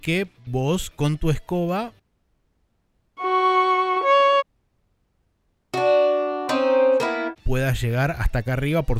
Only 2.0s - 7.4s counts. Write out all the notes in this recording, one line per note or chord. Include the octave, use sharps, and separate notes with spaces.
F#4 C#6
C#5
D4 F#4
C4 C#4 D#4 C5
A#3 B3 E4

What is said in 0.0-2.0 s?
que vos con tu escoba